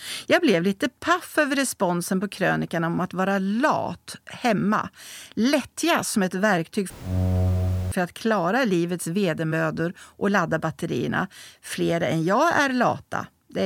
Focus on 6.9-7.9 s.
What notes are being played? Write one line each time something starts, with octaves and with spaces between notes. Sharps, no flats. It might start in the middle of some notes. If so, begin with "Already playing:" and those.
F#2